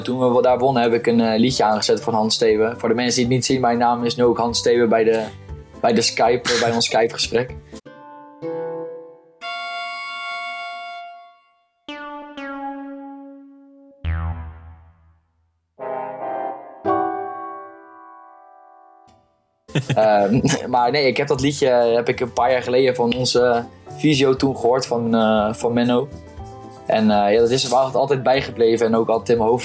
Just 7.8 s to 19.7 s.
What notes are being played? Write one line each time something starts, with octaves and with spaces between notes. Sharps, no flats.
D4 C5
E3 F#4 A4 C5
F5 C#6
D4
C#4
E2
C3 E3 G#3
F#2 A2 C3 D#4 F4 G4
E4 G4 D5 F#5 C#6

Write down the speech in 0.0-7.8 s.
Toen we daar wonnen, heb ik een eh, liedje aangezet van Hans Steven. Voor de mensen die het niet zien, mijn naam is nu ook Hans Steven bij de, bij de Skype, eh, bij ons Skype-gesprek.